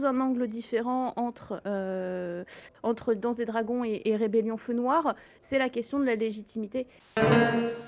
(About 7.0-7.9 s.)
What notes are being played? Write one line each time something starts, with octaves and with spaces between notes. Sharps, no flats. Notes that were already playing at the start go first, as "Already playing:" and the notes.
A3
D3
B3
A#3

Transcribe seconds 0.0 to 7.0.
un angle différent entre, euh, entre Danse Dragons et, Rébellion Feu Noir, c'est la question de la légitimité.